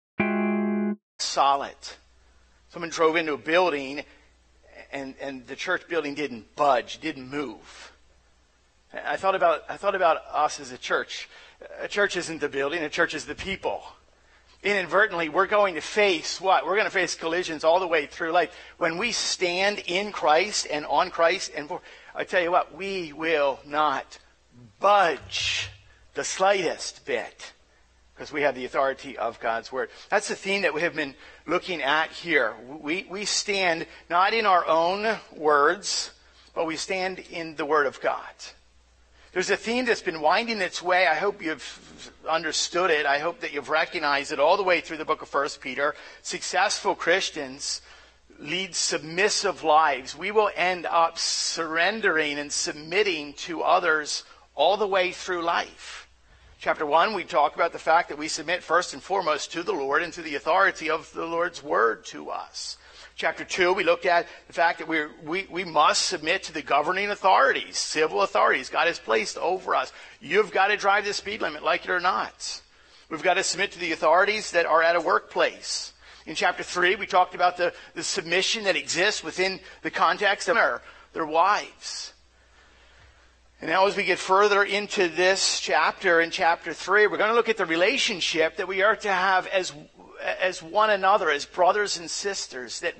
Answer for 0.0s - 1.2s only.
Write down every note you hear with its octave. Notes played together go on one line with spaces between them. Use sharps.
G#3 F4 F#4 G#4 E5 G5